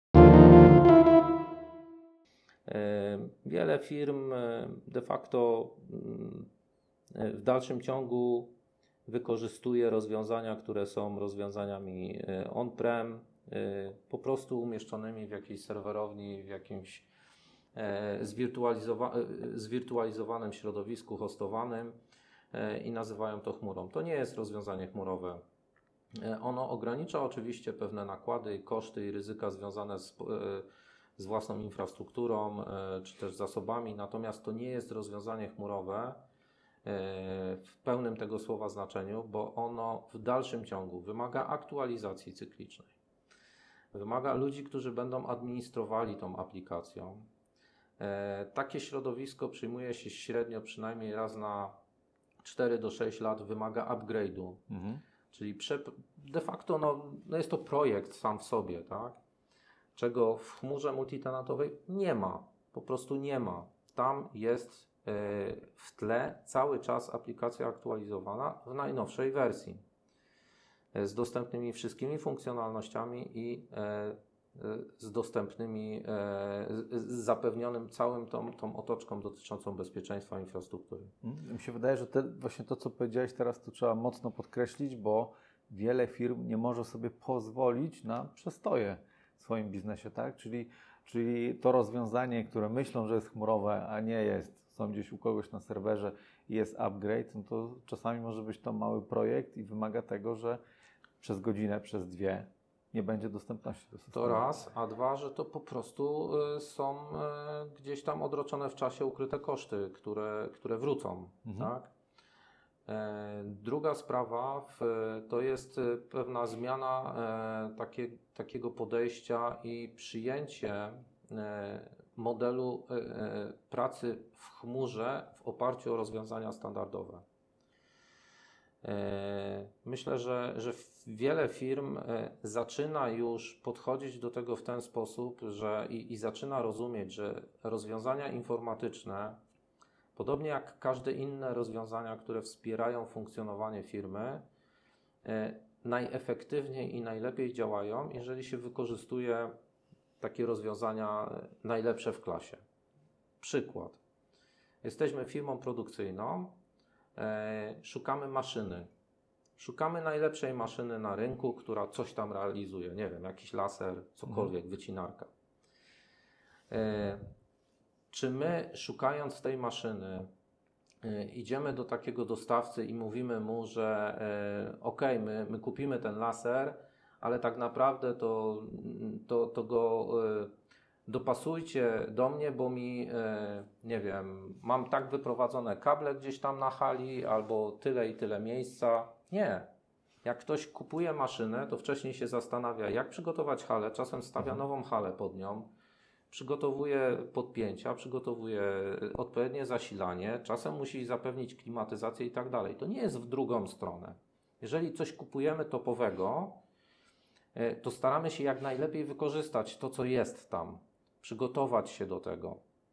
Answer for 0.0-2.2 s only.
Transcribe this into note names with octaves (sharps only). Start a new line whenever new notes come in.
D#2 D3 F3 F4
D#4
F4
F4
E4
E4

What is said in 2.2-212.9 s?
E, Wiele firm e, de facto mm, w dalszym ciągu wykorzystuje rozwiązania, które są rozwiązaniami e, on-prem, po prostu umieszczonymi w jakiejś serwerowni, w jakimś zwirtualizowa- zwirtualizowanym środowisku hostowanym i nazywają to chmurą. To nie jest rozwiązanie chmurowe. Ono ogranicza oczywiście pewne nakłady, koszty i ryzyka związane z, z własną infrastrukturą e, czy też zasobami, natomiast to nie jest rozwiązanie chmurowe e, w pełnym tego słowa znaczeniu, bo ono w dalszym ciągu wymaga aktualizacji cyklicznej. Wymaga ludzi, którzy będą administrowali tą aplikacją. E, Takie środowisko przyjmuje się średnio przynajmniej raz na 4 do 6 lat, wymaga upgrade'u. Mhm. Czyli de facto no, no jest to projekt sam w sobie, tak? Czego w chmurze multitenantowej nie ma. Po prostu nie ma. Tam jest e, w tle cały czas aplikacja aktualizowana w najnowszej wersji e, z dostępnymi wszystkimi funkcjonalnościami i e, z dostępnymi, z, zapewnionym całym tą, tą otoczką dotyczącą bezpieczeństwa infrastruktury. Mhm. Mi się wydaje, że te, właśnie to, co powiedziałeś teraz, to trzeba mocno podkreślić, bo wiele firm nie może sobie pozwolić na przestoje swoim biznesie, tak? Czyli, czyli to rozwiązanie, które myślą, że jest chmurowe, a nie jest, są gdzieś u kogoś na serwerze i jest upgrade, no to czasami może być to mały projekt i wymaga tego, że przez godzinę, przez dwie nie będzie dostępności do systemu. To raz, a dwa, że to po prostu y, są y, gdzieś tam odroczone w czasie ukryte koszty, które, które wrócą. Mhm. Tak? E, Druga sprawa to jest y, pewna zmiana e, takie, takiego podejścia i przyjęcie e, modelu e, e, pracy w chmurze w oparciu o rozwiązania standardowe. E, Myślę, że, że wiele firm e, zaczyna już podchodzić do tego w ten sposób, że i, i zaczyna rozumieć, że rozwiązania informatyczne, podobnie jak każde inne rozwiązania, które wspierają funkcjonowanie firmy, e, najefektywniej i najlepiej działają, jeżeli się wykorzystuje takie rozwiązania e, najlepsze w klasie. Przykład. Jesteśmy firmą produkcyjną, e, szukamy maszyny. Szukamy najlepszej maszyny na rynku, która coś tam realizuje. Nie wiem, jakiś laser, cokolwiek, wycinarka. Czy my, szukając tej maszyny, e, idziemy do takiego dostawcy i mówimy mu, że e, ok, my, my kupimy ten laser, ale tak naprawdę to, to, to go e, dopasujcie do mnie, bo mi, nie wiem, mam tak wyprowadzone kable gdzieś tam na hali, albo tyle i tyle miejsca. Nie. Jak ktoś kupuje maszynę, to wcześniej się zastanawia, jak przygotować halę, czasem stawia nową halę pod nią, przygotowuje podpięcia, przygotowuje odpowiednie zasilanie, czasem musi zapewnić klimatyzację i tak dalej. To nie jest w drugą stronę. Jeżeli coś kupujemy topowego, e, to staramy się jak najlepiej wykorzystać to, co jest tam, przygotować się do tego,